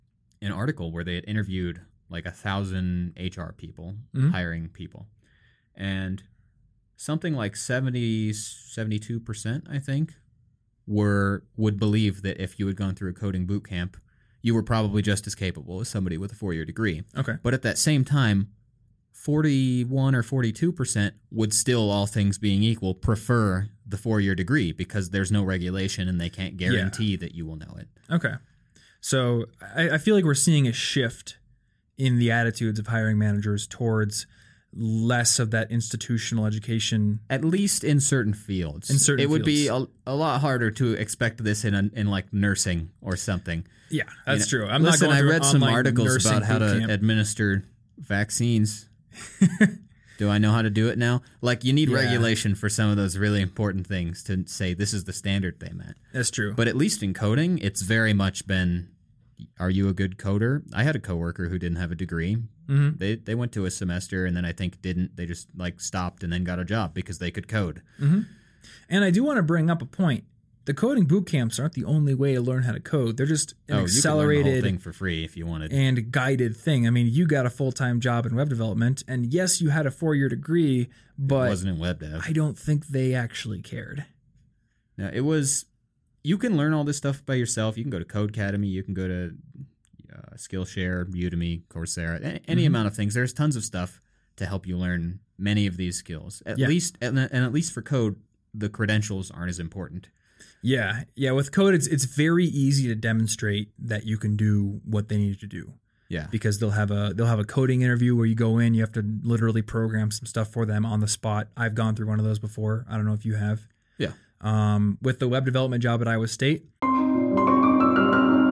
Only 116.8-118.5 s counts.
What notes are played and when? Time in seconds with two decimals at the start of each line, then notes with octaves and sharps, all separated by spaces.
116.82 C4 C6
116.98 D#4
117.14 A#2
117.31 G3
117.37 C6
117.47 C4 C#6
117.63 D#4 D6
117.80 A#2 E6
117.96 G3 F6
118.13 C4 F6
118.29 D#4